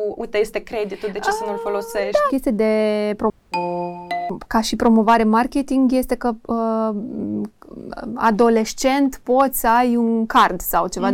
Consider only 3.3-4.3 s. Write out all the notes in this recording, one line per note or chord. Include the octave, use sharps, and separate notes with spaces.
F3 A5
F5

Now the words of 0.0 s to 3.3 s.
uite, este creditul, de ce a, să nu-l folosești? Da. Chestia de,